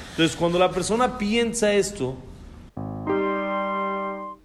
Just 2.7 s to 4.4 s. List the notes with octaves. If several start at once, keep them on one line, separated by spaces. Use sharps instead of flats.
G#1
G3 D#4 G4 C6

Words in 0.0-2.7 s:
Entonces, cuando la persona piensa esto